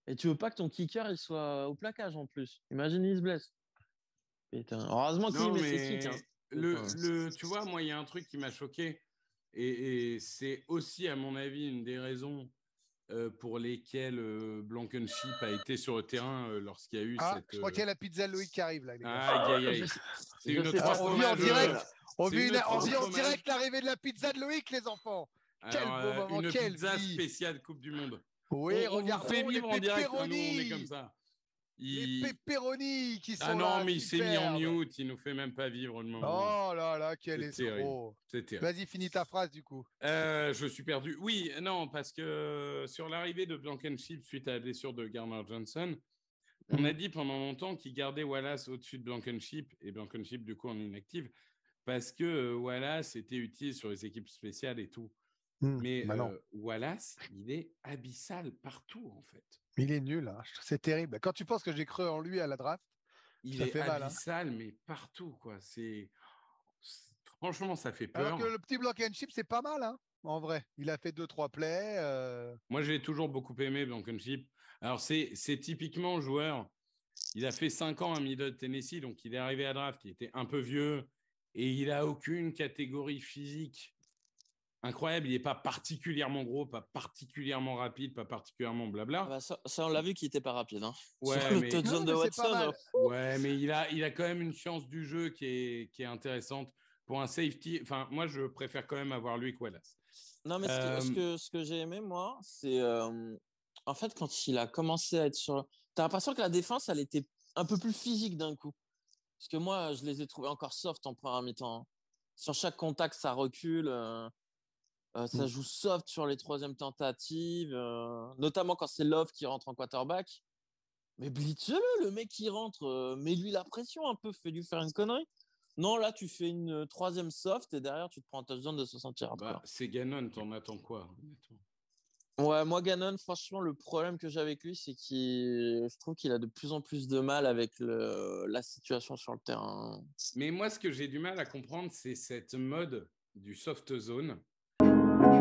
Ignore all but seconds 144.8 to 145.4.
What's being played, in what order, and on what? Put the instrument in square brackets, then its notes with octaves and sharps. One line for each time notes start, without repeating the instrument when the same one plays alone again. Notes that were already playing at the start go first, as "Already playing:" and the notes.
Already playing: [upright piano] F1 F2 D#3 G#3
C#3 G#3 B3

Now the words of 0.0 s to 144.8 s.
Et tu veux pas que ton kicker il soit au plaquage en plus. Imagine, il se blesse. Putain. Heureusement qu'il met mais ses kicks. hein. le, le- tu vois, moi, il y a un truc qui m'a choqué. Et, et c'est aussi, à mon avis, une des raisons euh, pour lesquelles euh, Blankenship a été sur le terrain euh, lorsqu'il y a eu Ah, cette. je crois euh, qu'il y a la pizza de Loïc qui arrive là. Aïe, aïe, aïe. C'est une On vit en direct. on c'est vit, une une- on vit en direct l'arrivée de la pizza de Loïc, les enfants. Quel alors, beau euh, moment, Une quelle pizza vie. spéciale Coupe du Monde. Oui, on, fait les vivre en direct. Nous, on est pepperonis. comme ça. Les Il- pepperonis qui sont Ah non, là, mais il s'est mis en mute. Il nous fait même pas vivre le moment. Oh là là, quel terrible. escroc. Vas-y, finis ta phrase du coup. Euh, je suis perdu. Oui, non, parce que sur l'arrivée de Blankenship suite à la blessure de Garner Johnson, on a dit pendant longtemps qu'il gardait Wallace au-dessus de Blankenship et Blankenship du coup en inactive parce que euh, Wallace était utile sur les équipes spéciales et tout. Mais Bah euh, Wallace, il est abyssal partout en fait. Il est nul, hein. c'est terrible. Quand tu penses que j'ai cru en lui à la draft, Il Ça est fait mal, hein. abyssal, mais partout quoi. C'est franchement, ça fait peur. alors que le petit block and chip, c'est pas mal, hein, en vrai. Il a fait deux, trois plays. euh, Moi, j'ai toujours beaucoup aimé Blankenship. Alors, c'est typiquement joueur. Il a fait 5 ans à Middle Tennessee, donc il est arrivé à draft, il était un peu vieux et il a aucune catégorie physique incroyable. Il n'est pas particulièrement gros, pas particulièrement rapide, pas particulièrement blabla. Ah bah, ça, ça, on l'a vu qu'il était pas rapide. Hein. Ouais, Sur le mais- touchdown Non, de mais Watson. euh, Ouais, mais il a, il a quand même une science du jeu qui est, qui est intéressante. Pour un safety, enfin, moi, je préfère quand même avoir lui que Wallace. Non, mais ce que, Euh, ce que, ce que j'ai aimé, moi, c'est euh, en fait quand il a commencé à être sur. T'as l'impression que la défense, elle était un peu plus physique d'un coup. Parce que moi, je les ai trouvés encore soft en première mi-temps. hein. Sur chaque contact, ça recule. euh, euh, ça Mm. joue soft sur les troisièmes tentatives, euh, notamment quand c'est Love qui rentre en quarterback. Mais blitz-le, le mec qui rentre, euh, mets-lui la pression un peu, fais-lui faire une connerie. Non, là, tu fais une euh, troisième soft et derrière, tu te prends un touchdown de 60 yards. Bah, c'est Gannon, t'en attends quoi Ouais, moi, Gannon, franchement, le problème que j'ai avec lui, c'est qu'il, je trouve qu'il a de plus en plus de mal avec le... la situation sur le terrain. Mais moi, ce que j'ai du mal à comprendre, c'est cette mode du soft zone,